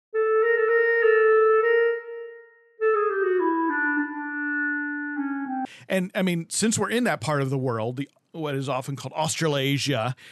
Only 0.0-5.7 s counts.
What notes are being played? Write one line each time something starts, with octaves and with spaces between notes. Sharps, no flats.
A4
A#4
A4
A#4
A4
A#4
A4
G#4
G4
F#4
E4
D4
D4
C#4
C4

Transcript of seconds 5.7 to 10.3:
And I mean, since we're in that part of the world, the what is often called Australasia.